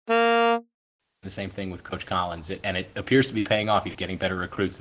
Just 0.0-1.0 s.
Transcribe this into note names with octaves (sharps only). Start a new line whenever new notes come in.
A#3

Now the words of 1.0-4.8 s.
the same thing with Coach Collins, it, and it appears to be paying off. He's getting better recruits.